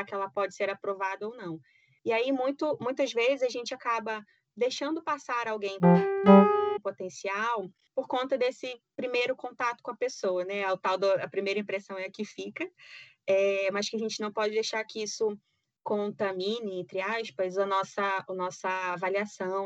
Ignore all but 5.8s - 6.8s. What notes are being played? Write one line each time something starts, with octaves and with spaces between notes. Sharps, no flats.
F3 G4
G3 G#4